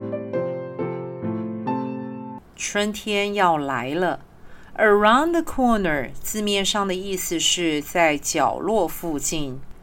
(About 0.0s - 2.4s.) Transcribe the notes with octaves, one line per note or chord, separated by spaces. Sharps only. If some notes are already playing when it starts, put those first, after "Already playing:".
Already playing: A2 G3 C4
D5
C3 F3 C4 C5
C3 F3 C4 A4
A2 F3 A3
C3 A3 C4 A5